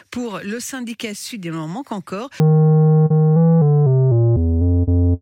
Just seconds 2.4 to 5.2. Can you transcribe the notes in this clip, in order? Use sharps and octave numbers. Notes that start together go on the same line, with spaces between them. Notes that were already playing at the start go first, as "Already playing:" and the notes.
Already playing: D#3
D#3
E3
D3
C3
A#2
E2
F2
F2